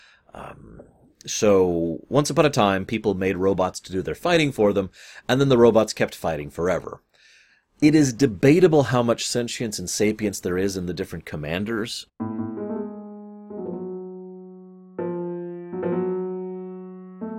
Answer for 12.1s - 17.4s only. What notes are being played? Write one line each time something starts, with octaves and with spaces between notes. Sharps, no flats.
A2
A2
G#3
A3
G#3
G#3
F#3
F3
F#3
F3
F#3
F3
F#3
A3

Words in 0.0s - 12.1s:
Um, so, once upon a time, people made robots to do their fighting for them, and then the robots kept fighting forever. It is debatable how much sentience and sapience there is in the different commanders.